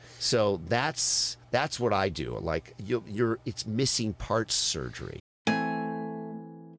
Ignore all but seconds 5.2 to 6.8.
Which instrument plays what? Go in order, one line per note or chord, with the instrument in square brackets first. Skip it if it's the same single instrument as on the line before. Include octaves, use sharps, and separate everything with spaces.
[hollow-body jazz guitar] E3 C4 [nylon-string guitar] A3 [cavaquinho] G#5